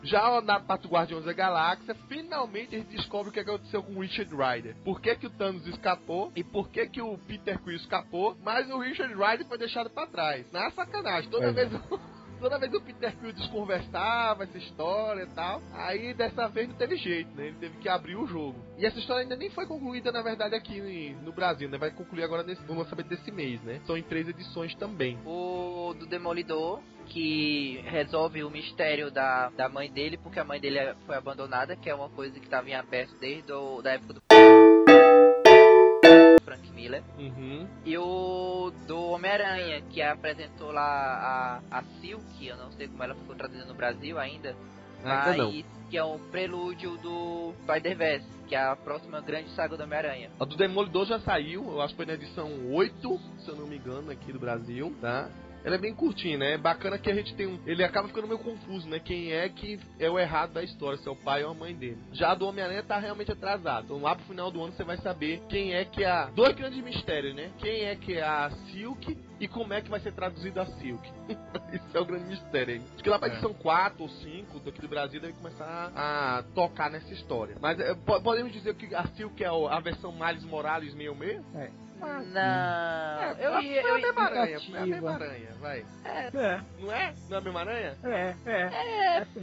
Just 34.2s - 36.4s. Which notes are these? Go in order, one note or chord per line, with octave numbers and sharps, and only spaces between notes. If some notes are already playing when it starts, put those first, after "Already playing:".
E4 A4 E5 A5
D4 B4 E5
F#4 A4 E5 A5
E4 B4 E5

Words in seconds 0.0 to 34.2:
Já na Pato Guardiões da Galáxia, finalmente a gente descobre o que aconteceu com o Richard Rider. Por que, que o Thanos escapou e por que, que o Peter Quill escapou, mas o Richard Rider foi deixado para trás. Na sacanagem, toda é. vez toda vez o Peter Quill desconversava essa história e tal. Aí dessa vez não teve jeito, né? Ele teve que abrir o jogo. E essa história ainda nem foi concluída, na verdade, aqui no Brasil, né? Vai concluir agora nesse, no lançamento desse mês, né? São em três edições também. O do Demolidor, que resolve o mistério da, da mãe dele, porque a mãe dele foi abandonada, que é uma coisa que estava em aberto desde a da época do